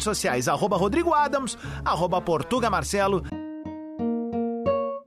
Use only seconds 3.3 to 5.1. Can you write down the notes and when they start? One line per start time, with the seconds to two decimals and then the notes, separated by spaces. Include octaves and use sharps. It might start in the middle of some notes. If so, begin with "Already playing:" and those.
3.32 D#4
3.65 D#4
3.99 A#3
4.33 A#3
4.66 C#5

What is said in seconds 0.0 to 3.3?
sociais, arroba Rodrigo Adams, arroba Portuga Marcelo.